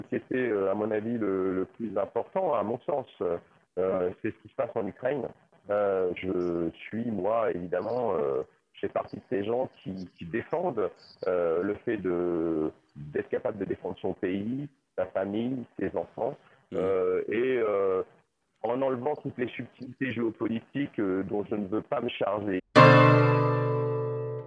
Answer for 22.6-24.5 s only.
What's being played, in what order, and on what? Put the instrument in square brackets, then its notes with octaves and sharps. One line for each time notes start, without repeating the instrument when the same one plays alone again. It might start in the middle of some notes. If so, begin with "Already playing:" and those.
[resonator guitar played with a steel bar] B2 D3 C5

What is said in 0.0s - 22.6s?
société, euh, à mon avis, le, le plus important, à mon sens, euh, c'est ce qui se passe en Ukraine. Euh, je suis, moi, évidemment, euh, je fais partie de ces gens qui, qui défendent euh, le fait de d'être capable de défendre son pays, sa famille, ses enfants, euh, et euh, en enlevant toutes les subtilités géopolitiques dont je ne veux pas me charger